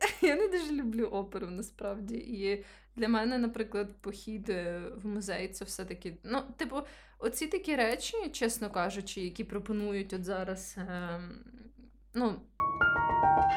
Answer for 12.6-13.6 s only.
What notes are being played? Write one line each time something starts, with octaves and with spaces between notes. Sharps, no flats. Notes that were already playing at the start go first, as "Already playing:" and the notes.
Already playing: C#6
F6
A#5
A#5
G5
G5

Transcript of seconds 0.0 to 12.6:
Я не дуже люблю оперу насправді. І для мене, наприклад, похід е, в музей це все-таки. Ну, типу, оці такі речі, чесно кажучи, які пропонують от зараз. ем, ну,